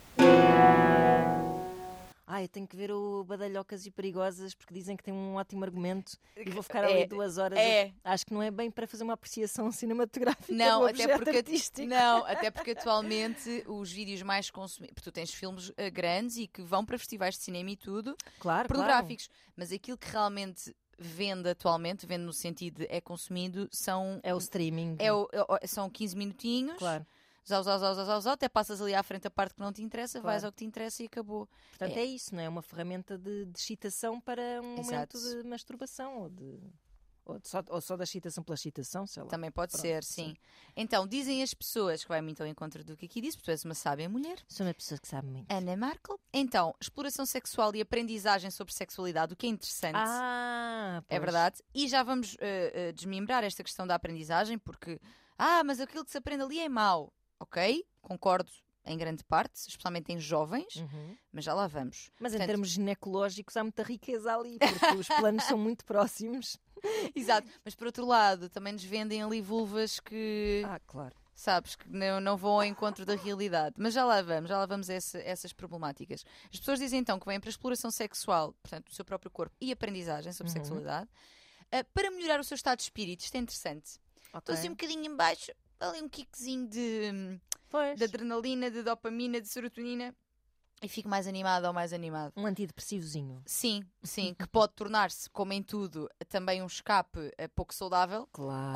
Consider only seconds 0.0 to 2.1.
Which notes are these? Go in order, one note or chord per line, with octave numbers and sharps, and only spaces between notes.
A#1 E3 F#3 B3 C4 F4 F#4 C5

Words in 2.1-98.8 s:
Ah, eu tenho que ver o Badalhocas e Perigosas porque dizem que tem um ótimo argumento e vou ficar ali É, duas horas. é. Acho que não é bem para fazer uma apreciação cinematográfica Não, até porque, artístico. não, até porque atualmente os vídeos mais consumidos. Porque tu tens filmes eh, grandes e que vão para festivais de cinema e tudo, Claro, pornográficos. Mas aquilo que realmente vende atualmente, vende no sentido de é consumido, são. É o streaming. é o- é são 15 minutinhos. Claro. Zau, zau, zau, zau, zau, zau, até passas ali à frente a parte que não te interessa, vais Claro. ao que te interessa e acabou. Portanto, É. é, isso, não é? Uma ferramenta de, de excitação para um Exato. momento de masturbação ou de, Ou só, ou só da excitação pela excitação, sei lá. Também pode Pronto, ser, sim. Então, dizem as pessoas que vai muito ao encontro do que aqui disse, porque tu és uma sábia mulher. Sou uma pessoa que sabe muito. Ana Markle. Então, exploração sexual e aprendizagem sobre sexualidade, o que é interessante. Ah, É pois. verdade. E já vamos eh, eh, desmembrar esta questão da aprendizagem, porque, ah, mas aquilo que se aprende ali é mau. Ok, concordo em grande parte, especialmente em jovens, Uhum. mas já lá vamos. Mas em Portanto- termos ginecológicos há muita riqueza ali, porque os planos são muito próximos. Exato. Mas por outro lado, também nos vendem ali vulvas que, Ah, claro. sabes, que não, não vão ao encontro da realidade. Mas já lá vamos, já lá vamos a esse- essas problemáticas. As pessoas dizem então que vêm para exploração sexual, portanto, do seu próprio corpo e aprendizagem sobre Uhum. sexualidade, ah, para melhorar o seu estado de espírito. Isto é interessante. Estou Ok. assim um bocadinho em baixo, ali um kickzinho de, Pois. de adrenalina, de dopamina, de serotonina e fico mais animada ou mais animado. Um antidepressivozinho. Sim, sim, que pode tornar-se, como em tudo, também um escape eh, pouco saudável, Claro.